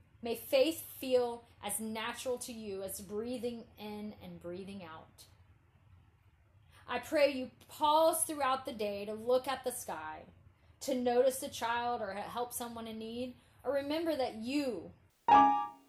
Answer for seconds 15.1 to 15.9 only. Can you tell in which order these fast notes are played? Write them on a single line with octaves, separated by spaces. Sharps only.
A#5 G#5 D6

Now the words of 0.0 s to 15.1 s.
may faith feel as natural to you as breathing in and breathing out. I pray you pause throughout the day to look at the sky, to notice a child or help someone in need, or remember that you